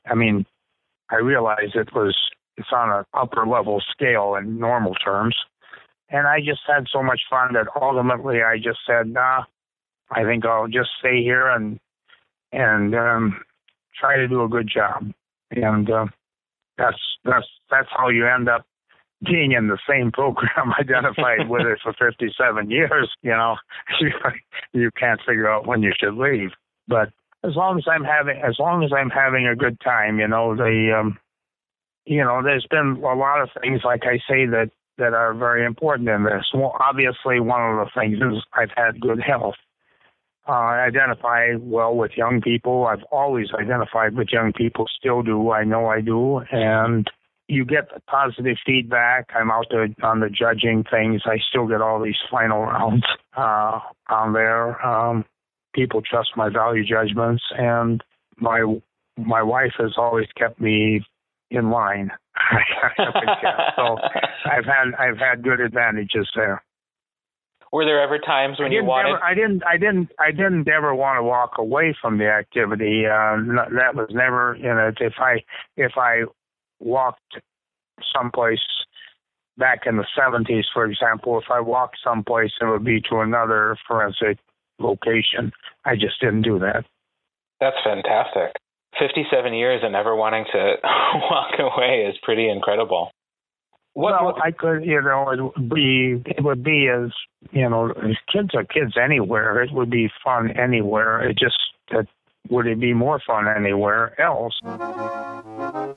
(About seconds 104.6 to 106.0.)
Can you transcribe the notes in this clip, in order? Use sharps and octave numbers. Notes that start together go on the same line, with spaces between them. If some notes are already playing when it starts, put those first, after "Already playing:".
A2 F#3 A#3
A2 C#4 F4
F#4
A2 C#4 F4
A2
A2
A2
C#3 C#4 F4
C#3 C4 D#4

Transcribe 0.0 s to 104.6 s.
I mean, I realized it was it's on an upper level scale in normal terms. And I just had so much fun that ultimately I just said, nah, I think I'll just stay here and and um try to do a good job. And uh, that's that's that's how you end up being in the same program identified with it for 57 years, you know, you, you can't figure out when you should leave. But as long as I'm having, as long as I'm having a good time, you know, the, um, you know, there's been a lot of things, like I say, that that are very important in this. Well, obviously, one of the things is I've had good health. Uh, I identify well with young people. I've always identified with young people, still do. I know I do, and you get the positive feedback. I'm out there on the judging things. I still get all these final rounds uh, on there. Um, people trust my value judgments, and my my wife has always kept me in line. so I've had I've had good advantages there. Were there ever times when you wanted? Ever, I didn't. I didn't. I didn't ever want to walk away from the activity. Uh, that was never. You know, if I if I walked someplace back in the 70s, for example, if I walked someplace, it would be to another forensic location. I just didn't do that. That's fantastic. 57 years and never wanting to walk away is pretty incredible. What, well, I could, you know, it would be, it would be as, you know, kids are kids anywhere. It would be fun anywhere. It just, that would it be more fun anywhere else?